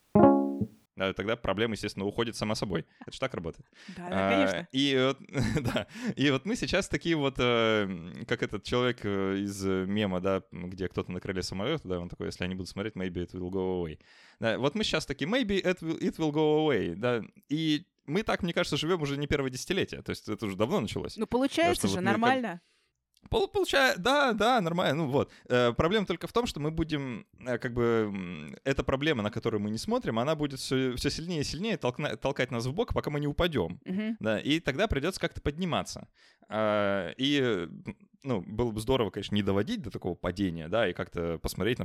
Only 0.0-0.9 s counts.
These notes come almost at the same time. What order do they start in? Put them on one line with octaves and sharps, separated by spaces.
G#3 F4 C#4